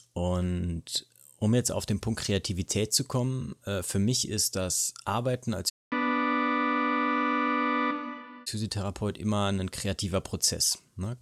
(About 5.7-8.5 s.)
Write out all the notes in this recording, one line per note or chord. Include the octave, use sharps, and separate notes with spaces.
B3 D4